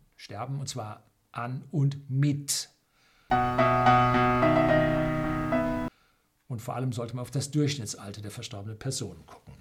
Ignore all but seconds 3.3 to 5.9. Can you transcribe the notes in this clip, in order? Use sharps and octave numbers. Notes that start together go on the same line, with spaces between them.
B2 F#5
B2 E5
B2 F#5
B2
D#3 E5
E5
D#3 D#5
D#3
D#3
B3 E5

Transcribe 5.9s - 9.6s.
und vor allem sollte man auf das Durchschnittsalter der verstorbenen Personen gucken.